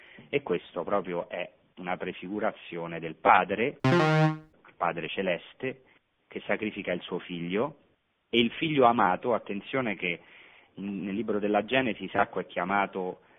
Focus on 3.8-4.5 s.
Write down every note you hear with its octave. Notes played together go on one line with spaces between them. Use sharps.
C3
F3
D#3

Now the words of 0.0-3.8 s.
E questo proprio è una prefigurazione del padre,